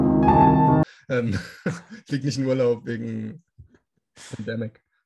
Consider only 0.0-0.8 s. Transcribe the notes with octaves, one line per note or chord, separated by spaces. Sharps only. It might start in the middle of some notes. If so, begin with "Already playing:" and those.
Already playing: C#2 C3 D#3
G#5
C2 C3 D#3 A5
C3 D#3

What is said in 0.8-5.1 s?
ähm, fliegt nicht in Urlaub wegen Pandemic.